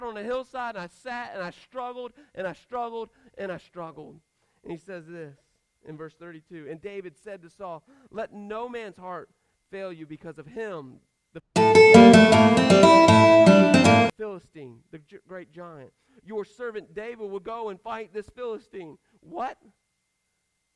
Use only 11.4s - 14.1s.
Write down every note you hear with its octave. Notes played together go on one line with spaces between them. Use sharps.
A2 A4
A4
G3 A#3
A3
A2 A#3
C4
G3
E4
A2 E4
G3 D4
C4
A2 A#3